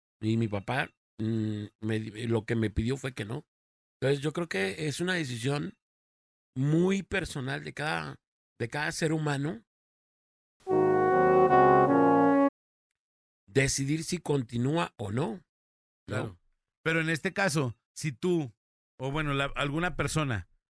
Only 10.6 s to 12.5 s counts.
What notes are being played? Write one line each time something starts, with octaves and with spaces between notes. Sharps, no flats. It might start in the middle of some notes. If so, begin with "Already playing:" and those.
G#2 D#3 A#3 F#4
D#2 D#3 F#3 C4
C#2 C#3 G#3 C4 F#4
A#2 F3 A#3 C#4